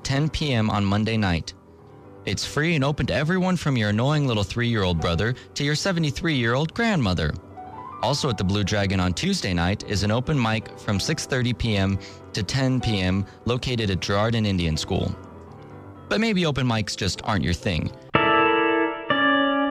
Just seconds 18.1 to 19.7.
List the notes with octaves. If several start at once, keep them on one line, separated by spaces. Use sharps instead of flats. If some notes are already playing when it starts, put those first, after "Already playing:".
E4 A4 A#4 D5 E5
C#4 D5